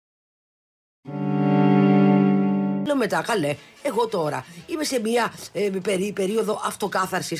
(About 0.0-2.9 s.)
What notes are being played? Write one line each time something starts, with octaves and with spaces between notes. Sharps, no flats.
D3 G3 C#4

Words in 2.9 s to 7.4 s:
λέω μετά, καλέ, εγώ τώρα είμαι σε μια ε, περί, περίοδο αυτοκάθαρσης,